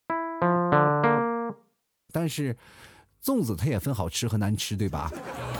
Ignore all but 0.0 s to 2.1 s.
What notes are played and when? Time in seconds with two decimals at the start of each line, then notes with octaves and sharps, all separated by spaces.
0.10 E4
0.42 F3
0.72 D3
1.04 A#3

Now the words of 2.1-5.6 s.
但是粽子它也分好吃和难吃，对吧？